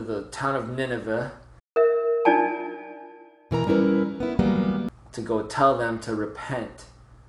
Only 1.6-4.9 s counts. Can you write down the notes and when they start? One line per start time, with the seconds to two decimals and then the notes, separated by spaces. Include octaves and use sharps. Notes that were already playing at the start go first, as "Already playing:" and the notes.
1.76 A#4 E5
2.25 D4 D#4 F4 D5 G#5 A5
3.51 B2 E3 A#4 A#5
3.67 G3 C#4 E4 A#4 B4
4.20 B3 E4
4.39 E3 F#3 G3 A#3 B3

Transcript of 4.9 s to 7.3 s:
to go tell them to repent,